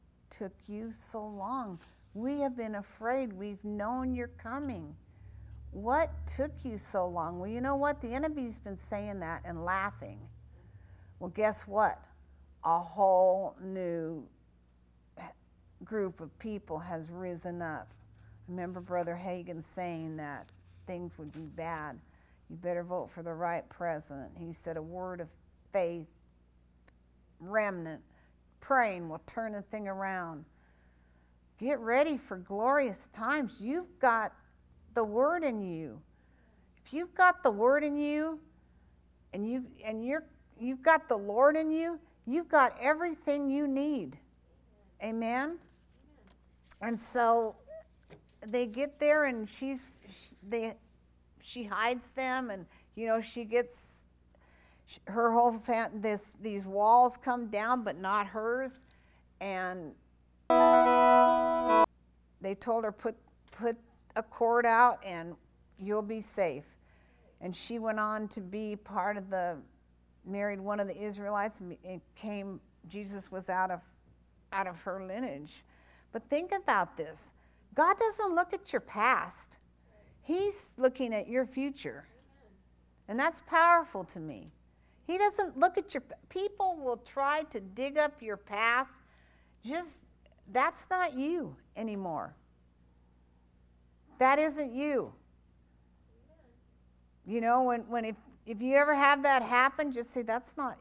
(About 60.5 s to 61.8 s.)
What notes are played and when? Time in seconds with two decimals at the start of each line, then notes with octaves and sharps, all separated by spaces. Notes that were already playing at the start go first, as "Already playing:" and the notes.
Already playing: B3 E4 E5
60.60 A5
60.73 F#5
60.85 B3 B4 E5
61.27 E4
61.68 A3 B4 E5